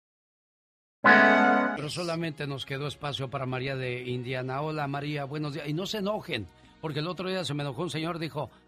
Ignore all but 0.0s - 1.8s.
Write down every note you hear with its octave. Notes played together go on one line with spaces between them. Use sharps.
G#3 A3 B3 C#4 F#5